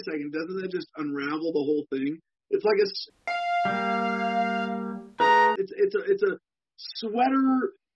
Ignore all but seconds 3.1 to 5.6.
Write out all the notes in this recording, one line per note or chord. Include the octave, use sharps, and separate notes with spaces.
F5
G3 A#3
A3 G#4 B4 A#5